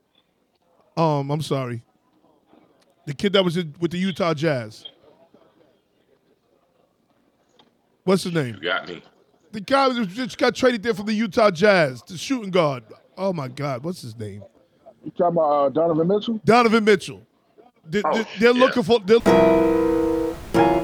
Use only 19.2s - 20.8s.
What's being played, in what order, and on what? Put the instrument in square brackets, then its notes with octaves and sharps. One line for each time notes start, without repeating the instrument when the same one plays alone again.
[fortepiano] C2 F3 [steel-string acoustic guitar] E4 A#4 B4
[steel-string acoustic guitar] F#2 C3 F4 [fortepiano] E3 A#4 G#5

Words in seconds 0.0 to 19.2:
Um, I'm sorry. The kid that was in, with the Utah Jazz. What's his name? You got me. The guy who just got traded there from the Utah Jazz, the shooting guard. Oh my God, what's his name? You talking about uh, Donovan Mitchell? Donovan Mitchell. They, Oh, they- they're yeah. looking for they're